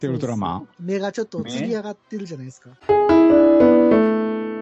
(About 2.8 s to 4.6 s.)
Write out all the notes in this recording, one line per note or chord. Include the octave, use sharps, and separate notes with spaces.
G#4
E4
D4
B3
A3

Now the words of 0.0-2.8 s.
ウルトラマン？目がちょっと吊り上がってるじゃないですか。